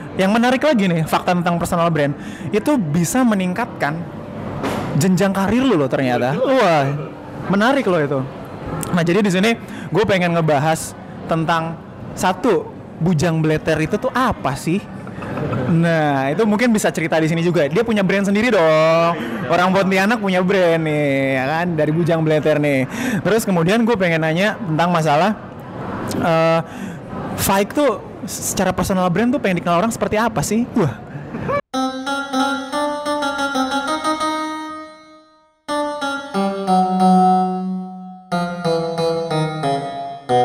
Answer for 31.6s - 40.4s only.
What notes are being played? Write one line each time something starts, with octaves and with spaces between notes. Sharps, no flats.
C4
C#4
C4
C#4
D4
D4
C#4
C#4
C4
C#4
D#4
D#4
D#4
D4
C#4
G3
F#3
F#3
F3
E3
E3
D#3
C#3
B2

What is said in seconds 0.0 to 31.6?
yang menarik lagi nih fakta tentang personal brand itu bisa meningkatkan jenjang karir lu loh ternyata wah menarik loh itu nah jadi di sini gue pengen ngebahas tentang satu bujang bleter itu tuh apa sih Nah, itu mungkin bisa cerita di sini juga. Dia punya brand sendiri dong. Orang Pontianak punya brand nih, ya kan? Dari Bujang Bleter nih. Terus kemudian gue pengen nanya tentang masalah eh Faik tuh secara personal brand tuh pengen dikenal orang seperti apa sih? Wah.